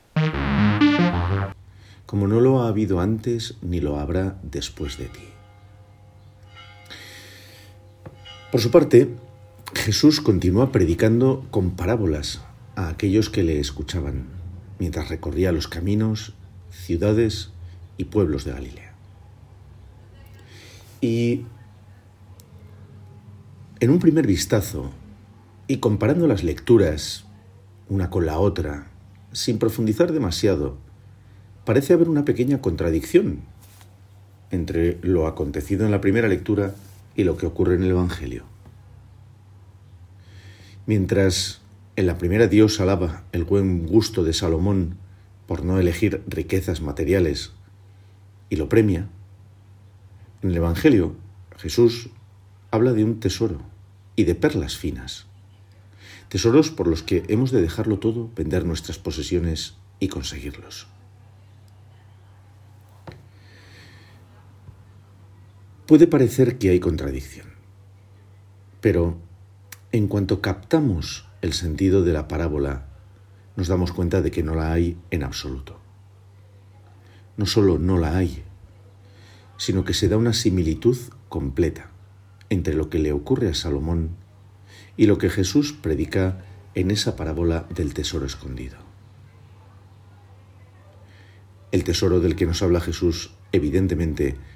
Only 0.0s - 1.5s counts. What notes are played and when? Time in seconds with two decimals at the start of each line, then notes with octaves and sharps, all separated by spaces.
0.16 D#3
0.33 C#2
0.58 G#2
0.81 D4
0.99 F3
1.13 F2
1.30 G2